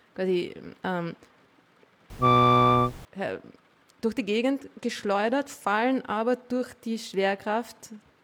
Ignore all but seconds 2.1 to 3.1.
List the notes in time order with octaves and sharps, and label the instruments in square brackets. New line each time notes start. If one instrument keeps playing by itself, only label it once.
[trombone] B2 [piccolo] D6